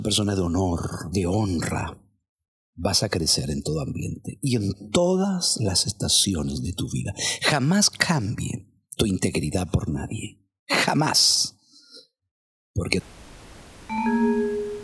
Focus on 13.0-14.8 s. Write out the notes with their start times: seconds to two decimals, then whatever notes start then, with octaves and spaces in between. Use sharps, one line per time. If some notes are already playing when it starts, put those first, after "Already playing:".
13.89 A3
13.98 A#3
14.06 G#4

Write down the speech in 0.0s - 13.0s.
persona de honor, de honra, vas a crecer en todo ambiente y en todas las estaciones de tu vida. Jamás cambie tu integridad por nadie. Jamás. Porque